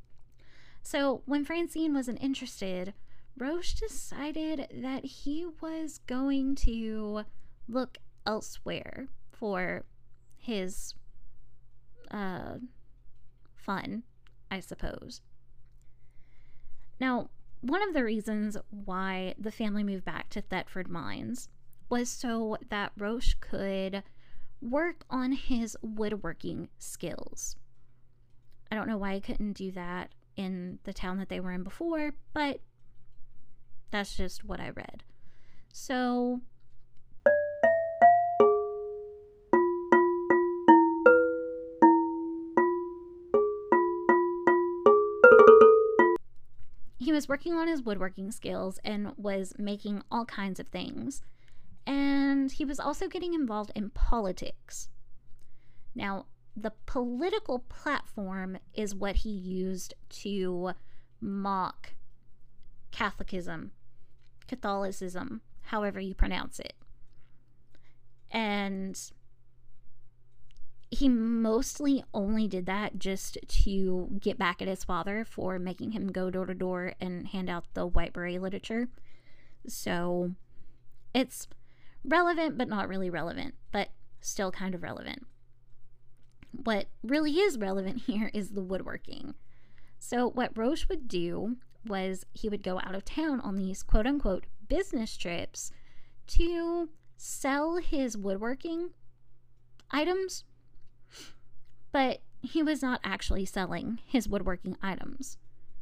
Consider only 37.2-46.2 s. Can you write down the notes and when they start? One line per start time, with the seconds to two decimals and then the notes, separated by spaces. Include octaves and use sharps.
37.26 D5
37.63 E5
38.02 F5
38.40 G#4
39.53 F4
39.92 F4
40.30 F4
40.68 E4
41.06 B4
41.82 E4
42.57 F4
43.34 G#4
43.72 F4
44.09 F4
44.47 F4
44.86 G#4
45.24 B4
45.32 A4
45.39 G#4
45.47 A4
45.61 A4
45.99 F4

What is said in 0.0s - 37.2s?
So, when Francine wasn't interested, Roch decided that he was going to look elsewhere for his uh, fun, I suppose. Now, one of the reasons why the family moved back to Thetford Mines was so that Roch could work on his woodworking skills. I don't know why he couldn't do that in the town that they were in before, but that's just what I read. So